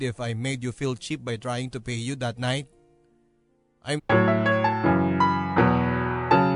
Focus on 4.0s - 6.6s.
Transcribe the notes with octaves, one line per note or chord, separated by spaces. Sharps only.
A2 F#3 C#5
E5
C#5
A5
F#2 C#3 E3
B5
E2 B2 F#3
C#3 F#3 A5